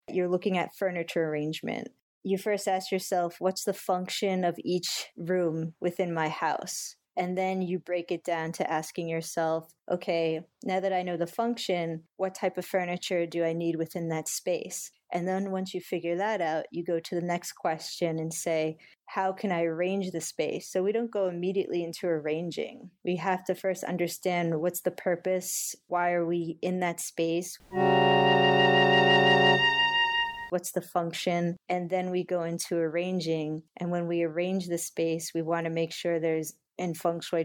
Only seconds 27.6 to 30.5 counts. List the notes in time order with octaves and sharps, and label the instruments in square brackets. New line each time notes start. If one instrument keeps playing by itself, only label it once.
[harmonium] C#3 G3 F#4 [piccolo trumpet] A#5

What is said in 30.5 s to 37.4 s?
What's the function? And then we go into arranging. And when we arrange the space, we want to make sure there's in feng shui